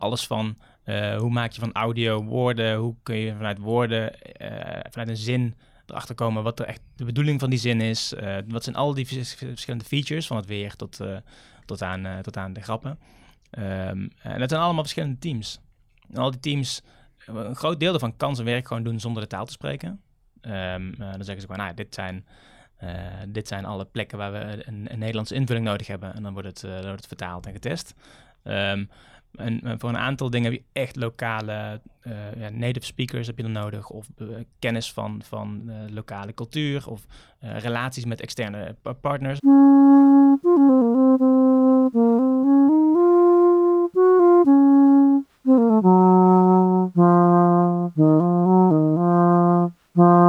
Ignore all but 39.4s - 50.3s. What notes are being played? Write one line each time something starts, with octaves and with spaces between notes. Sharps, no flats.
C#4
F4
C#4
C4
A#3
C4
C4
A#3
C4
C#4
D#4
F4
F#4
F4
C#4
C4
A#3
A3
F#3
F3
D#3
F3
F#3
D#3
F3
F3